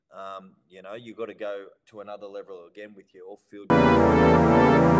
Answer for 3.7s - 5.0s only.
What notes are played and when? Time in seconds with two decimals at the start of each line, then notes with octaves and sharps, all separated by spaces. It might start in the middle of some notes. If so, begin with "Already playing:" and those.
Already playing: E2 C#3 E3 G3 A#3 B4
3.98 A4
4.40 A4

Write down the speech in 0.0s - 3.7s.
Um, you know, you got to go to another level again with your off field,